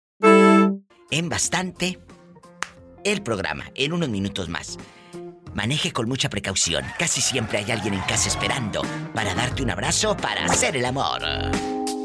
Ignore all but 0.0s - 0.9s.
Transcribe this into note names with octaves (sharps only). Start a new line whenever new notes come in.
G3 E4 A4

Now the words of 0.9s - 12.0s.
en bastante, el programa, en unos minutos más. Maneje con mucha precaución. Casi siempre hay alguien en casa esperando para darte un abrazo para hacer el amor.